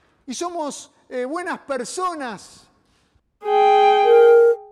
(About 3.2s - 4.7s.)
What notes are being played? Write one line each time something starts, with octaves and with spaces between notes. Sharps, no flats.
G#4 G5
A#4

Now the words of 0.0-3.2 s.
y somos eh, buenas personas,